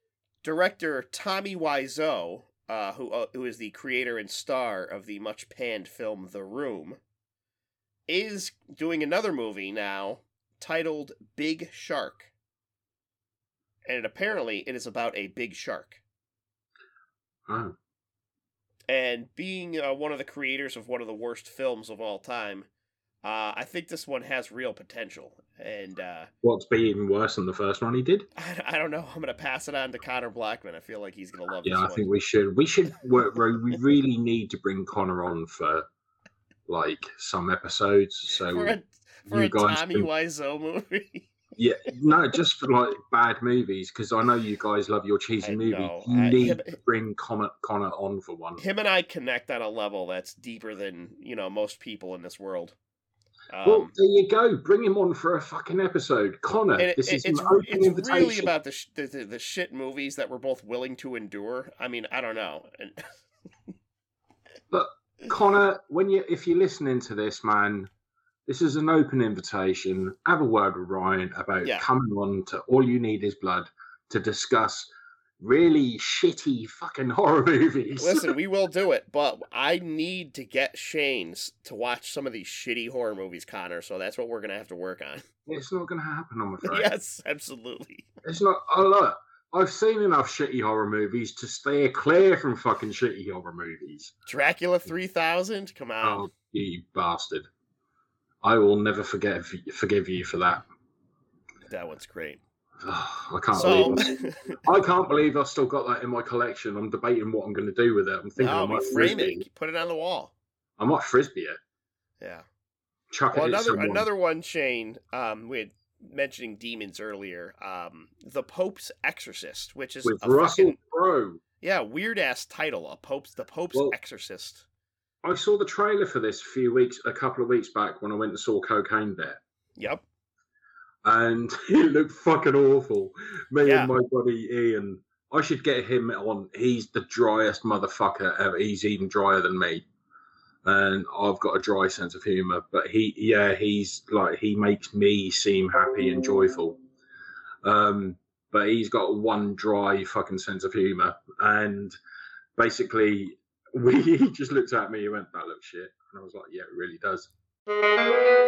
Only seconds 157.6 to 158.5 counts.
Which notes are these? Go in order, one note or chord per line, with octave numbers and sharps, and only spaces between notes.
G#3
G#3
A#3
B3
B3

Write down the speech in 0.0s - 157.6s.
Director Tommy Wiseau, uh, who uh, who is the creator and star of the much panned film The Room, is doing another movie now titled Big Shark, and apparently it is about a big shark. Oh, And being uh, one of the creators of one of the worst films of all time, uh, I think this one has real potential. And uh, what's be even worse than the first one he did? I, I don't know. I'm going to pass it on to Connor Blackman. I feel like he's going to love Yeah, I one. think we should. We should work. We really need to bring Connor on for like some episodes. So for a, for you a guys Tommy can- Wiseau movie. yeah, no, just for like bad movies because I know you guys love your cheesy I movie. know. You I- need him- to bring Connor, Connor on for one. Him and I connect on a level that's deeper than you know most people in this world. Um, well, there you go. Bring him on for a fucking episode, Connor. it- this it- is it's an open it's invitation. really about the, sh- the, the the shit movies that we're both willing to endure. I mean, I don't know. And Connor, when you if you're listening to this, man, this is an open invitation. Have a word with Ryan about Yeah. coming on to All You Need Is Blood to discuss really shitty fucking horror movies. Listen, we will do it, but I need to get Shane's to watch some of these shitty horror movies, Connor. So that's what we're gonna have to work on. it's not going to happen, I'm afraid. yes, absolutely. It's not. Oh, look, I've seen enough shitty horror movies to stay clear from fucking shitty horror movies. Dracula three thousand. Come on. Oh, you bastard. I will never forget forgive you for that. That one's great. I can't So, believe I can't believe I've still got that in my collection. I'm debating what I'm going to do with it. I'm thinking I no, might frame frisbee. it. Put it on the wall. I might frisbee it. Yeah. Chuck Well, it another another one, Shane. Um, we had mentioning demons earlier. Um, the Pope's Exorcist, which is with a Russell fucking Crowe. yeah weird ass title. A Pope's the Pope's Well- Exorcist. I saw the trailer for this a few weeks, a couple of weeks back when I went and saw Cocaine Bear, Yep. And it looked fucking awful. Me Yeah. and my buddy Ian, I should get him on. He's the driest motherfucker ever. He's even drier than me, and I've got a dry sense of humor. But he, yeah, he's like he makes me seem happy and joyful. Um, but he's got one dry fucking sense of humor, and basically, we he just looked at me and went, "That looks shit," and I was like, "Yeah, it really does."